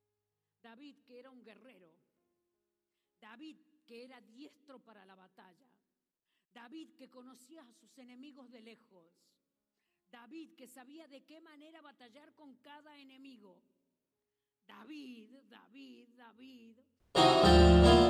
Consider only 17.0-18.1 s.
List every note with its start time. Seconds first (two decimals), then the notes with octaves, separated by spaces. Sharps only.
17.15 C3 E3 D#4 F#4
17.42 D2 G#2 F3 G5 A5
17.82 A#2 B3 E4 F4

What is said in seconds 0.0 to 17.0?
David que era un guerrero, David que era diestro para la batalla, David que conocía a sus enemigos de lejos, David, que sabía de qué manera batallar con cada enemigo. David, David, David,